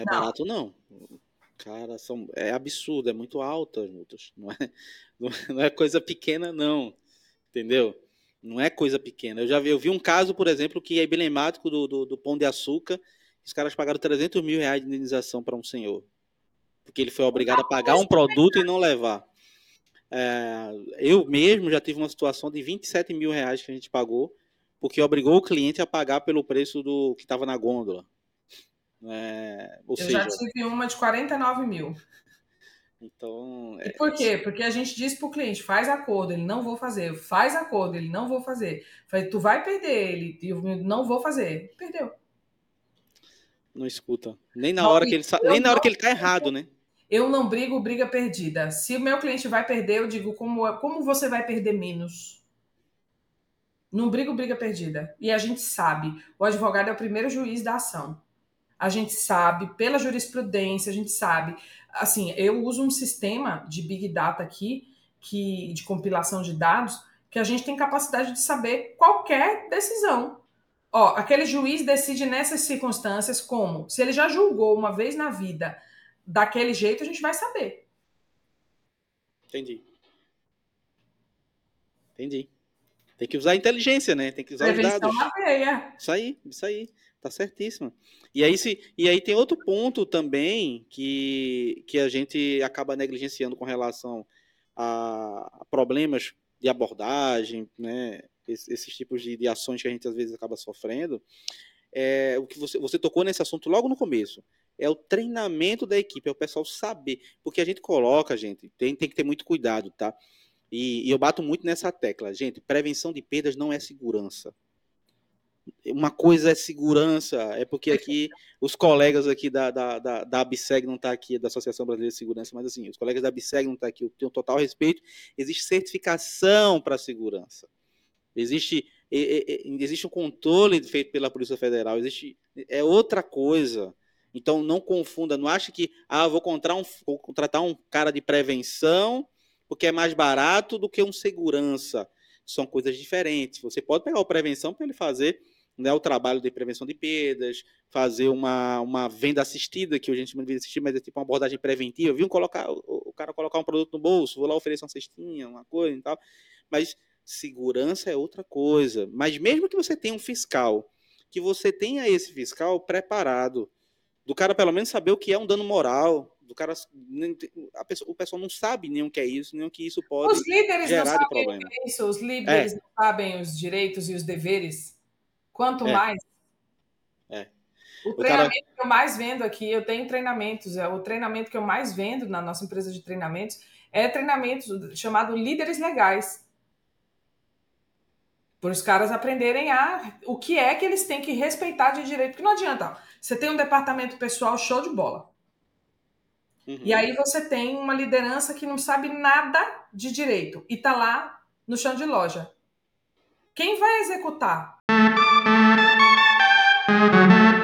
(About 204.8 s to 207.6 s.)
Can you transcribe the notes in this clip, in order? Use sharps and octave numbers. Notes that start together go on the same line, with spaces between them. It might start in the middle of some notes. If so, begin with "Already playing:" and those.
A3
D6
A3
A5
C#6
A5
G5
G#3
F#3
A3